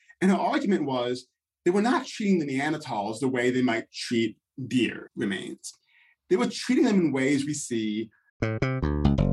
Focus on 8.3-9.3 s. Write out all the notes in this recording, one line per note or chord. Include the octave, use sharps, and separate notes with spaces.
A2
C3
D2
C#2
F#1